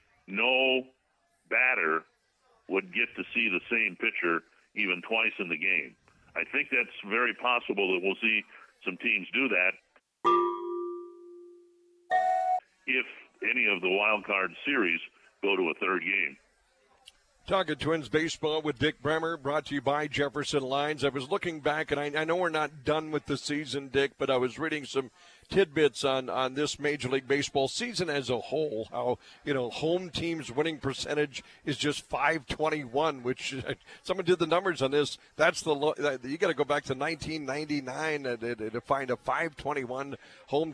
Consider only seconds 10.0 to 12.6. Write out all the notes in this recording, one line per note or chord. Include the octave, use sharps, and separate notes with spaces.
F4 G4 D6
E5 F#5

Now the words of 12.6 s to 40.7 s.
if any of the wild card series go to a third game. Talking Twins baseball with Dick Bremer, brought to you by Jefferson Lines. I was looking back, and I, I know we're not done with the season, Dick, but I was reading some tidbits on, on this Major League Baseball season as a whole. How, you know, home teams' winning percentage is just 521, which someone did the numbers on this. That's the, you got to go back to 1999 to, to, find a 521 home